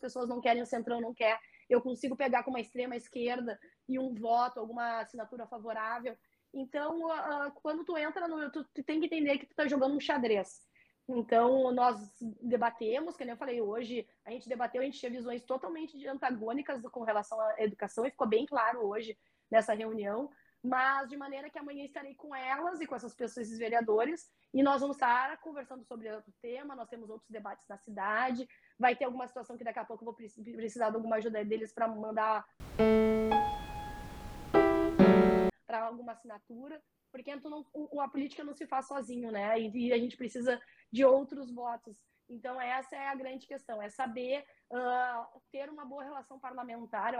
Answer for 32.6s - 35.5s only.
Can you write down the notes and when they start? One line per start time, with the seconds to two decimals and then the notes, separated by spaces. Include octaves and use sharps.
32.79 A3
33.31 G#5
34.54 E4 G4
34.99 F#3 G3 A3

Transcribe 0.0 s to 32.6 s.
pessoas não querem, o Centrão não quer, eu consigo pegar com uma extrema esquerda e um voto, alguma assinatura favorável. Então, uh, quando tu entra no. Tu, tu tem que entender que tu está jogando um xadrez. Então, nós debatemos, que nem eu falei hoje, a gente debateu, a gente tinha visões totalmente antagônicas com relação à educação, e ficou bem claro hoje nessa reunião mas de maneira que amanhã estarei com elas e com essas pessoas, esses vereadores, e nós vamos estar conversando sobre outro tema, nós temos outros debates na cidade, vai ter alguma situação que daqui a pouco eu vou precisar de alguma ajuda deles para mandar